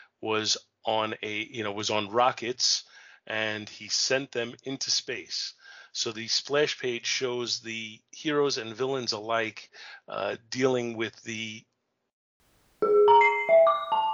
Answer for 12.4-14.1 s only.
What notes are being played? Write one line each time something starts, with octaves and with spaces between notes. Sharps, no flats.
G#4
A#5
C7
E5
D6
A5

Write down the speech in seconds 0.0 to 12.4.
was on a you know was on rockets, and he sent them into space. So the splash page shows the heroes and villains alike uh, dealing with the